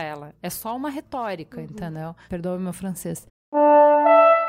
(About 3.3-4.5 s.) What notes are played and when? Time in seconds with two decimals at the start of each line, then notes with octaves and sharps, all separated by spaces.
3.54 D4
4.05 E5